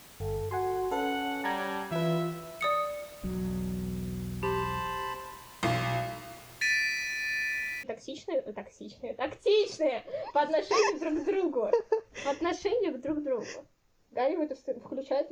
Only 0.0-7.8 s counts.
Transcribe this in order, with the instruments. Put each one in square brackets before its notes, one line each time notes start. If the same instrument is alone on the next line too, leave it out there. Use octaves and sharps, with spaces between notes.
[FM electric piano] G1 [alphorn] A4
[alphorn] F#4 [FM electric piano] F#5 G#5 C6
[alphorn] C#4 [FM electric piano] A4 B4 [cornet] F#5
[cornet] G3 [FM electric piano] A5 A#5 G#6
[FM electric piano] E3 B4 [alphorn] F4 [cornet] E5
[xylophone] D5 D#6 C#7
[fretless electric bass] E1 B1 F#3
[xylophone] G4 [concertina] C5 A5 B5
[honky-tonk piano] B1
[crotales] A6 B6 D7 D#7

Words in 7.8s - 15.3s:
токсичные, токсичные, тактичные по отношению друг к другу. По отношению друг к другу. Гарри в это включает,